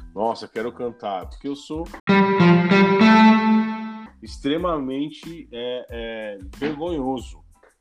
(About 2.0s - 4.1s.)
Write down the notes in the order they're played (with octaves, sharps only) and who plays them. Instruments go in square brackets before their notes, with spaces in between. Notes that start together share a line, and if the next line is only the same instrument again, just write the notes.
[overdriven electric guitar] G3
F3
G3
A3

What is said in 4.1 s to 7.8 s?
extremamente é, é, vergonhoso.